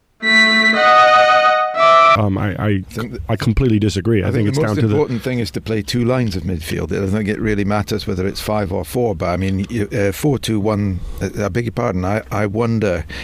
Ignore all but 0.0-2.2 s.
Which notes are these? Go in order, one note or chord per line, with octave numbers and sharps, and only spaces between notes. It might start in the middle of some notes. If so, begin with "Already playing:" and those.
A3 B6
D#5 F#5
E5 D6